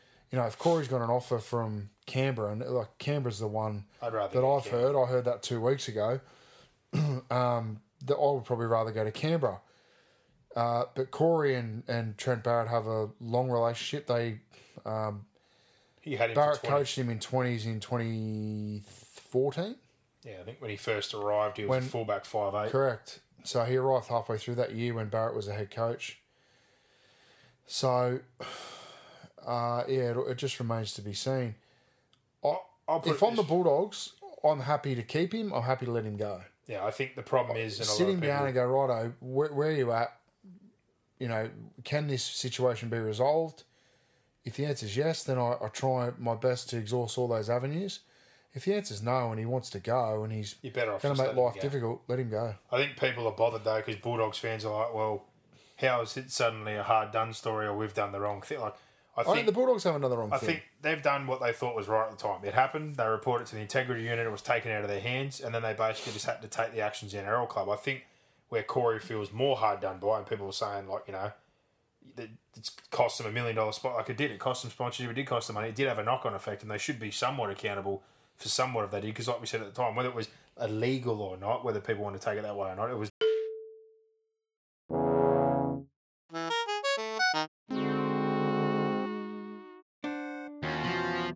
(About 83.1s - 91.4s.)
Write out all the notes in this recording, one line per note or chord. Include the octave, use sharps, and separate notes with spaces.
A4
E2 C#3
E3
A#4
G#4
C#5
A3
F#5
D#3
D3 G#3 C4 D#4 F#4
D4 C5 F#5
D#2 C#4 F4 F#4
E2 B2 F3